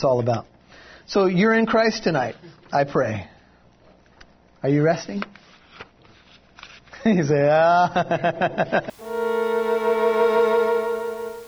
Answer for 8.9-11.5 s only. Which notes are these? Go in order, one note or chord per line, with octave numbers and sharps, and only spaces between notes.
A3 A#4